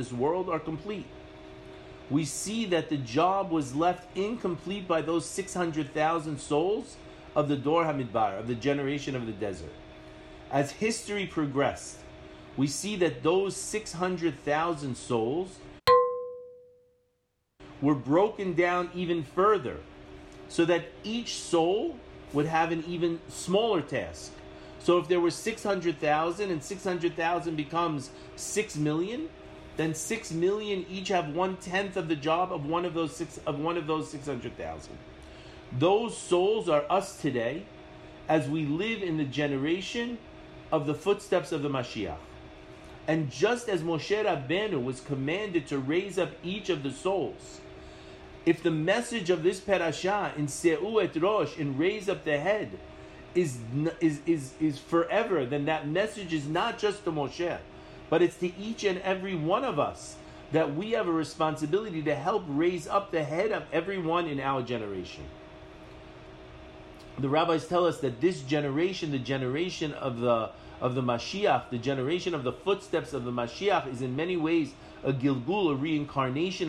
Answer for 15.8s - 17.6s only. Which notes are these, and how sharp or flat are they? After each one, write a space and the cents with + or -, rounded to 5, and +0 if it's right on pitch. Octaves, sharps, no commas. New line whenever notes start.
B4 +0 C6 +0